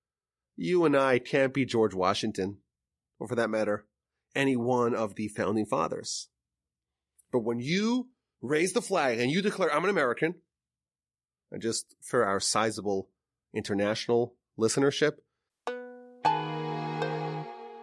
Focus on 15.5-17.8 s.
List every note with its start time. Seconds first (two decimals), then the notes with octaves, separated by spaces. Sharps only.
15.67 B3
16.25 D#3 A#3 F#4 G#4 B4 G#5 A5
17.02 C5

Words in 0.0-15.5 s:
You and I can't be George Washington, or for that matter, any one of the founding fathers. But when you raise the flag and you declare, I'm an American, and just for our sizable international listenership,